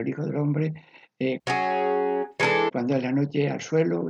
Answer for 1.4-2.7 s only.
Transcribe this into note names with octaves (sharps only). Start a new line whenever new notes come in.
F#3 C#4 G#4
E3 G#3 D4 A4